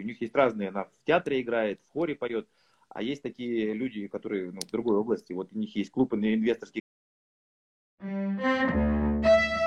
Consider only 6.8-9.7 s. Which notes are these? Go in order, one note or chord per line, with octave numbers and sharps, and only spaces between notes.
G3
C4
D2
E5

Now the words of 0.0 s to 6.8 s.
у них есть разные, она в театре играет, в хоре поет, а есть такие люди, которые ну, в другой области, вот у них есть клуб, инвесторский